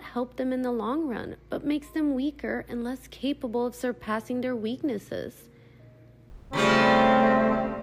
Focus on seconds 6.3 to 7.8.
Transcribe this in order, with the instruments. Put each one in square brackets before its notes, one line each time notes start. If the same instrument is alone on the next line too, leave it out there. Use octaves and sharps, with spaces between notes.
[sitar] C#3 F3 G3 [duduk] A3 [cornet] C4